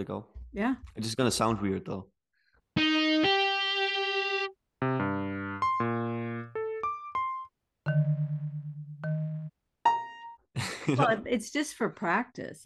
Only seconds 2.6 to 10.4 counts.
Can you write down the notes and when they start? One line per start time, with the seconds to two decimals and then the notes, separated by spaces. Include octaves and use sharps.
2.77 D#4
3.24 G4
4.82 C3
4.99 G2
5.62 C6
5.80 A#2
6.55 A4
6.83 D6
7.15 C6
7.86 D3 D#3
9.04 D#3
9.85 A#5